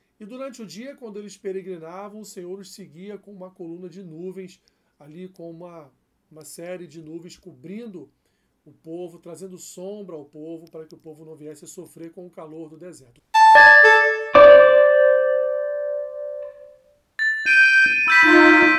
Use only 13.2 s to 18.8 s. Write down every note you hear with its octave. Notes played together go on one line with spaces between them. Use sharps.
A5
D5 G#6
A4
C5 D5 D6
A6
G6 D7 D#7
B5 E6 G6 B6
D#4 F4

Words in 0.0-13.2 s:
E durante o dia, quando eles peregrinavam, o Senhor os seguia com uma coluna de nuvens, ali com uma, uma série de nuvens cobrindo o povo, trazendo sombra ao povo, para que o povo não viesse a sofrer com o calor do deserto.